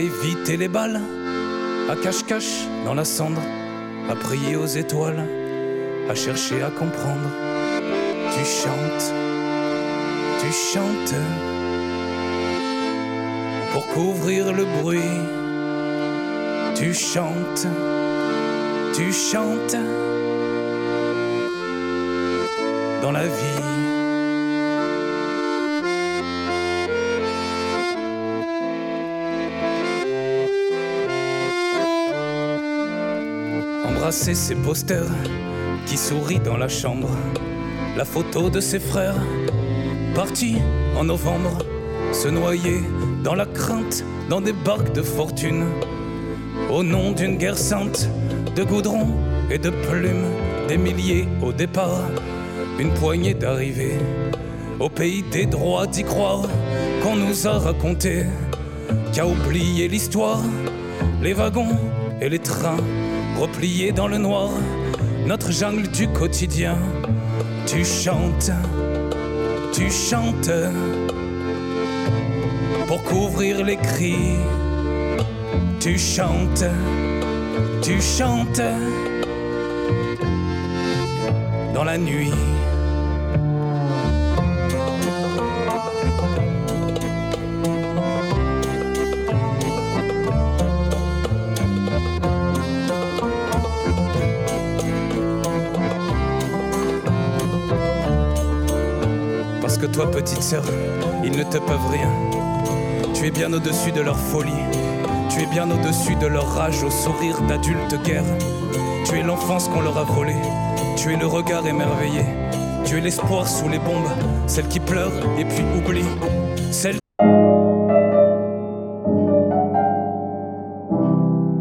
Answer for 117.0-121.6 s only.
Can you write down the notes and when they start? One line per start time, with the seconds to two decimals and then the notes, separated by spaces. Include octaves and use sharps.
117.19 G#2 F3 G#3 D#5 F5
117.43 D5
117.66 D#5
117.89 D5 E5
118.12 D5 E5
119.04 G2 D3 F3 G#3 D#5
119.27 D5
119.51 E5 F#5
119.74 F5 G5
120.89 C2 C3 E3 G3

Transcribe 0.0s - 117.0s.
éviter les balles, à cache-cache dans la cendre, à prier aux étoiles, à chercher à comprendre. Tu chantes, tu chantes, pour couvrir le bruit. Tu chantes, tu chantes, dans la vie. Embrasser ses posters qui sourient dans la chambre. La photo de ses frères, partis en novembre, se noyer dans la crainte, dans des barques de fortune. Au nom d'une guerre sainte, de goudron et de plumes, des milliers au départ, une poignée d'arrivées. Au pays des droits d'y croire, qu'on nous a raconté, qu'a oublié l'histoire, les wagons et les trains, repliés dans le noir, notre jungle du quotidien. Tu chantes, tu chantes, pour couvrir les cris. Tu chantes, tu chantes, dans la nuit. Toi, petite sœur, ils ne te peuvent rien. Tu es bien au-dessus de leur folie. Tu es bien au-dessus de leur rage au sourire d'adulte guerre. Tu es l'enfance qu'on leur a volée. Tu es le regard émerveillé. Tu es l'espoir sous les bombes. Celle qui pleure et puis oublie. Celle